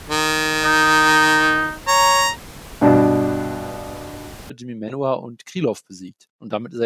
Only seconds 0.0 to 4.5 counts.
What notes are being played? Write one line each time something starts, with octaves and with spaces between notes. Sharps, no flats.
D#3
D#4
C#5 A#5
G2 B2 D4